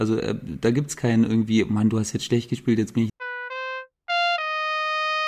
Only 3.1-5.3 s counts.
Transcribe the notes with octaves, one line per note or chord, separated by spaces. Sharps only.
B4
C5
F5
D#5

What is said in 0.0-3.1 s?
Also äh, da gibt's keinen irgendwie, Mann, du hast jetzt schlecht gespielt, jetzt bin ich